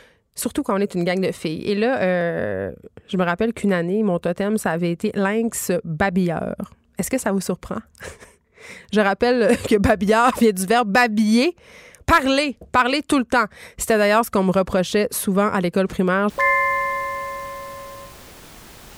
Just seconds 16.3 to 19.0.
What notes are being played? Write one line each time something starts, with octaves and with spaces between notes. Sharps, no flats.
C#5 C6 A6 C7